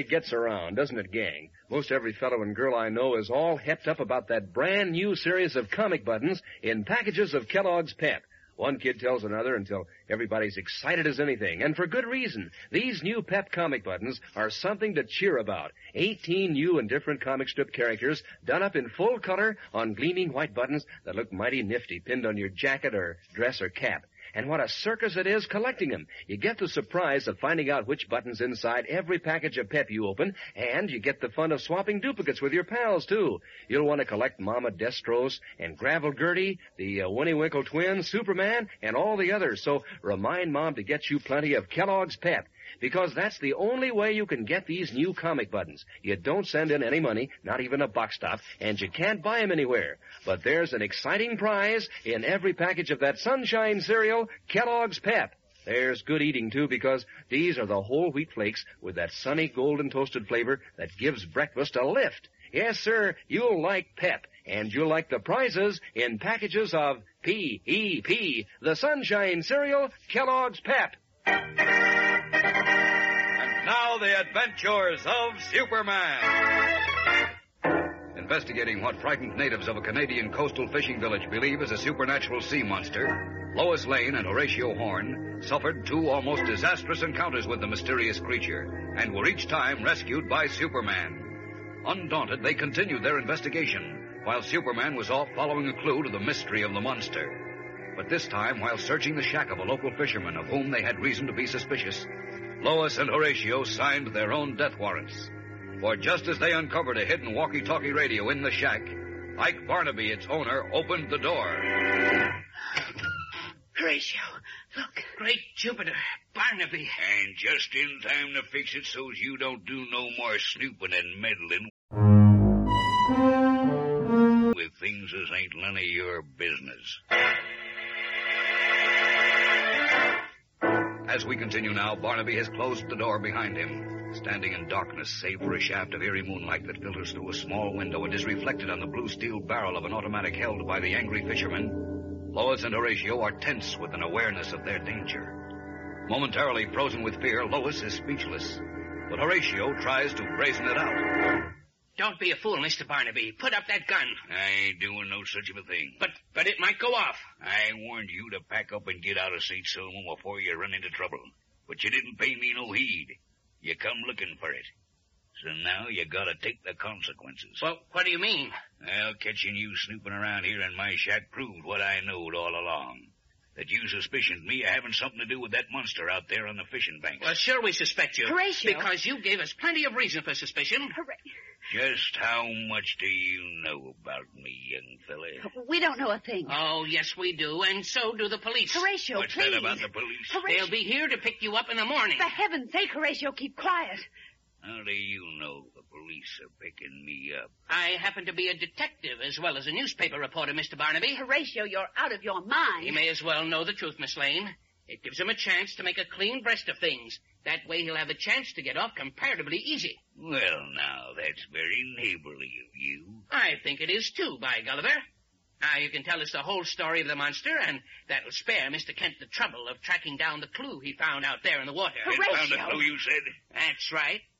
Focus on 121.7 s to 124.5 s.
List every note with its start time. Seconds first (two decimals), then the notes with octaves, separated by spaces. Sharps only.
121.94 G#2
122.37 G#1
122.70 B5
123.10 C4
123.68 D3
124.04 A#3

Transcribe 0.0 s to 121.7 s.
gets around, doesn't it, gang? Most every fellow and girl I know is all hepped up about that brand new series of comic buttons in packages of Kellogg's Pep. One kid tells another until everybody's excited as anything, and for good reason. These new Pep comic buttons are something to cheer about. 18 new and different comic strip characters done up in full color on gleaming white buttons that look mighty nifty pinned on your jacket or dress or cap. And what a circus it is collecting them. You get the surprise of finding out which button's inside every package of Pep you open, and you get the fun of swapping duplicates with your pals, too. You'll want to collect Mama Destros and Gravel Gertie, the uh, Winnie Winkle twins, Superman, and all the others. So remind Mom to get you plenty of Kellogg's Pep. Because that's the only way you can get these new comic buttons. You don't send in any money, not even a box top, and you can't buy them anywhere. But there's an exciting prize in every package of that sunshine cereal, Kellogg's Pep. There's good eating too because these are the whole wheat flakes with that sunny golden toasted flavor that gives breakfast a lift. Yes, sir, you'll like Pep, and you'll like the prizes in packages of P-E-P, the sunshine cereal, Kellogg's Pep. And now, the adventures of Superman. Investigating what frightened natives of a Canadian coastal fishing village believe is a supernatural sea monster, Lois Lane and Horatio Horn suffered two almost disastrous encounters with the mysterious creature and were each time rescued by Superman. Undaunted, they continued their investigation while Superman was off following a clue to the mystery of the monster. But this time, while searching the shack of a local fisherman of whom they had reason to be suspicious, Lois and Horatio signed their own death warrants. For just as they uncovered a hidden walkie-talkie radio in the shack, Ike Barnaby, its owner, opened the door. Horatio, look. Great Jupiter, Barnaby. And just in time to fix it so's you don't do no more snooping and meddling